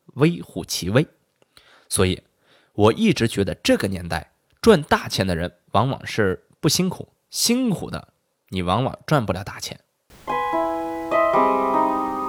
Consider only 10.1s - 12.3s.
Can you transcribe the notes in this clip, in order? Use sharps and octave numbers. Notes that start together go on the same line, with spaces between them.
B4 G#5 C6
E4
D#5 E5 C6
G3 G#3 C4
D#4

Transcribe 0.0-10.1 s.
微乎其微。所以我一直觉得这个年代赚大钱的人往往是不辛苦，辛苦的你往往赚不了大钱，